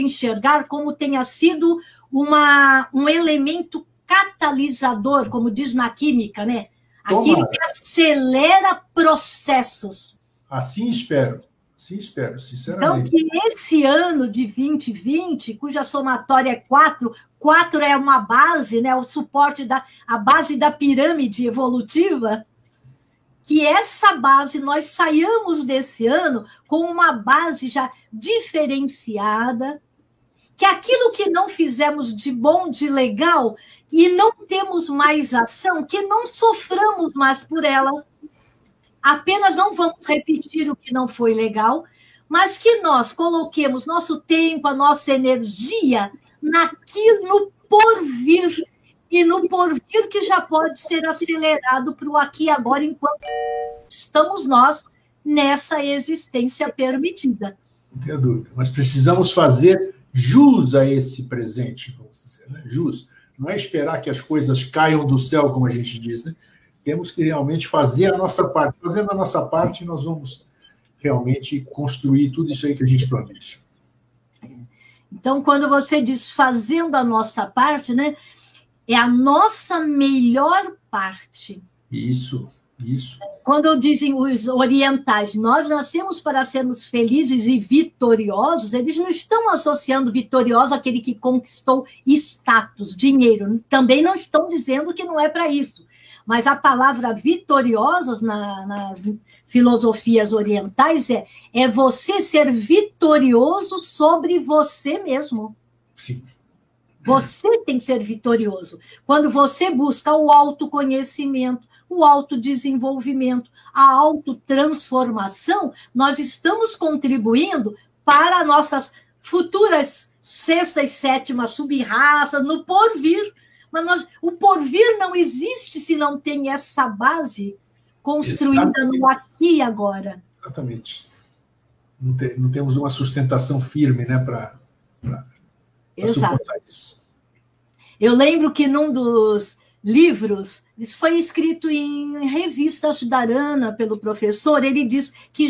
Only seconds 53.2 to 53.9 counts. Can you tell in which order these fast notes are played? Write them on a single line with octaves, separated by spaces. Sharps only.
D5 F#5 A#4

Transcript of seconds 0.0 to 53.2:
enxergar como tenha sido uma, um elemento catalisador, como diz na química, né? Aquilo que acelera processos. Assim espero. Sim, espero, sinceramente. Então, que esse ano de 2020, cuja somatória é 4, 4 é uma base, né, o suporte da a base da pirâmide evolutiva, que essa base nós saiamos desse ano com uma base já diferenciada, que aquilo que não fizemos de bom, de legal, e não temos mais ação, que não soframos mais por ela, apenas não vamos repetir o que não foi legal, mas que nós coloquemos nosso tempo, a nossa energia naquilo, no porvir, e no porvir que já pode ser acelerado para o aqui e agora, enquanto